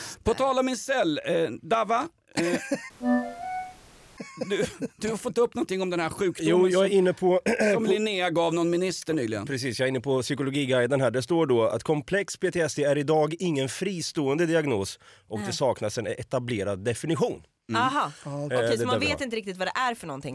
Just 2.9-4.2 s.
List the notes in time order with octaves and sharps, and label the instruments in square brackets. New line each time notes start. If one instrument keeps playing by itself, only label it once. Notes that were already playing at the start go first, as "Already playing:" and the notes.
[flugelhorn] B3 [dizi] D5
[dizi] F5
F#5